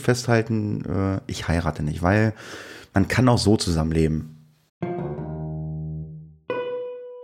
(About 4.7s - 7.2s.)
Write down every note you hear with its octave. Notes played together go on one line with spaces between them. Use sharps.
F3
D2
D#2
B4